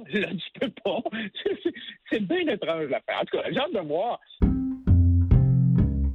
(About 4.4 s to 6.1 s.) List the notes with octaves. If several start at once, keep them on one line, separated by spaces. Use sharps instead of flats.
B3 C4
F2
C3 F3
C#2